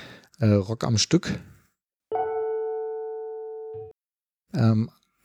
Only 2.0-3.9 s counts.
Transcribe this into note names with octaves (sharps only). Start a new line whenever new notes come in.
A4 F#5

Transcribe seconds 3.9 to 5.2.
Ähm,